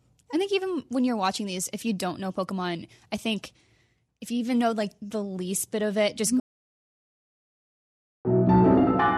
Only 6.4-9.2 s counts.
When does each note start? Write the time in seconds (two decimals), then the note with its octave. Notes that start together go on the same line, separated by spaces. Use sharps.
8.25 B2 F#3 E4
8.47 D1 B1 A5
8.63 G3 C4 C#4 D#4 E4 A4
8.75 B3 F5
8.87 E6
8.99 G#5 C6 D6 F#6 A6 A#6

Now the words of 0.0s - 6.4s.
I think even when you're watching these, if you don't know Pokemon, I think if you even know like the least bit of it, just mm-hmm.